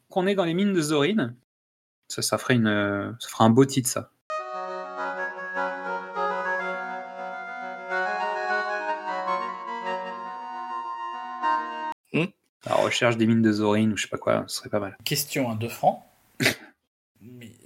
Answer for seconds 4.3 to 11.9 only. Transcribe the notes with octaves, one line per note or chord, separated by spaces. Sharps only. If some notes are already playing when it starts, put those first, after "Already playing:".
Already playing: D#5
F#4
F#3
F#4
C#4
F#3 B4
F#3 C#5
F#3
C#5
F#3
C#4 B4
C#4
F#3 A#4
F#3
F#3 G#4
F#3 B4
F#3 C#5
F#3 F5
B3
F#3
F#3
B3
B3
B3
F#3
F#3
F#4 F#5
G#3 G#5
G#3 A#5
F#4 G#5
G#3 F#5
G#3 G#5
D#4
F#4 A#5
F#3 B5
F4
C#6
A#3 A#5
A#3 B5
A#3 B5
F#3
A#5
A#3
F4 A#5
B3
B3
F4
F4
F4
F4
B3
F4
D#4 A#5
A#3
D#4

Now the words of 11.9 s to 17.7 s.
Hmm. La recherche des mines de Zorin ou je sais pas quoi, ce serait pas mal. Question à 2 francs. mais